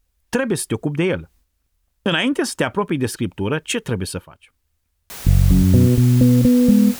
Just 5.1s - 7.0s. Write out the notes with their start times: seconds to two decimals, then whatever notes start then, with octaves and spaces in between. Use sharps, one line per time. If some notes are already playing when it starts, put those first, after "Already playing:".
5.26 F#1
5.51 F#2
5.74 B2
5.97 B2
6.21 B3
6.45 B3
6.68 G#3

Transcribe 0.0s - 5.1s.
Trebuie să te ocupi de el. Înainte să te apropii de Scriptură, ce trebuie să faci?